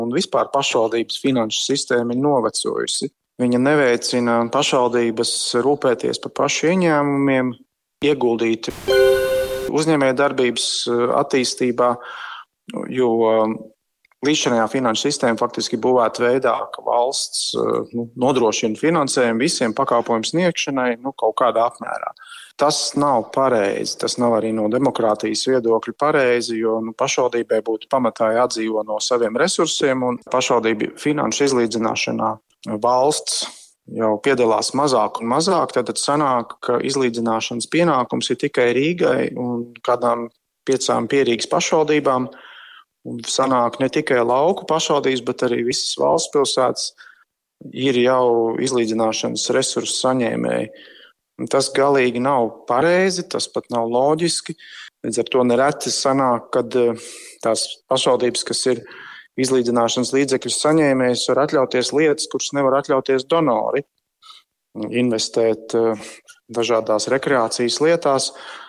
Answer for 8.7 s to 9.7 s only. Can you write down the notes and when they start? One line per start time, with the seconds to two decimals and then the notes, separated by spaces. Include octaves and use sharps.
8.88 G4 C5 F#6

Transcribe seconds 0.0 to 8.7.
un vispār pašvaldības finanšu sistēma ir novecojusi. Viņa neveicina pašvaldības rūpēties par pašu ieņēmumiem, ieguldīt